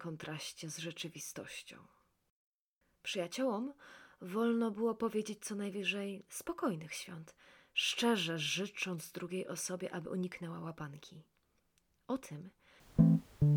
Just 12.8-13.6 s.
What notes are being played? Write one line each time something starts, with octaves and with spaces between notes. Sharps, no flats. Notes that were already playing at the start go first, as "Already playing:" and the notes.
E3 A3 C4
D3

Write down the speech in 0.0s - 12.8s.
kontraście z rzeczywistością. Przyjaciołom wolno było powiedzieć co najwyżej spokojnych świąt, szczerze życząc drugiej osobie, aby uniknęła łapanki. O tym,